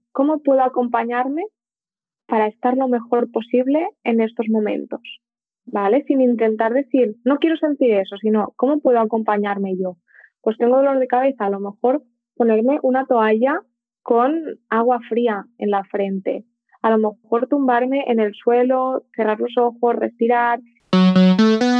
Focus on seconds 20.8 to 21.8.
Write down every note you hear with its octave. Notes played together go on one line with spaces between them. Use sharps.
F#3
F#3
A3
B3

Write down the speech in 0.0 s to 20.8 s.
¿Cómo puedo acompañarme para estar lo mejor posible en estos momentos? ¿Vale? Sin intentar decir, no quiero sentir eso, sino, ¿cómo puedo acompañarme yo? Pues tengo dolor de cabeza, a lo mejor ponerme una toalla con agua fría en la frente, a lo mejor tumbarme en el suelo, cerrar los ojos, respirar,